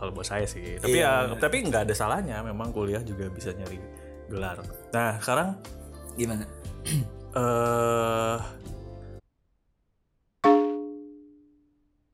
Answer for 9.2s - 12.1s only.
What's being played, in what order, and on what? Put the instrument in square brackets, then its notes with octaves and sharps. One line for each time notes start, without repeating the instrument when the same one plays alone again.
[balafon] D4 G#4 F5 C#6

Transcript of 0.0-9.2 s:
Kalau buat saya sih. Tapi ya tapi nggak ada salahnya memang kuliah juga bisa nyari gelar. Nah, sekarang gimana eh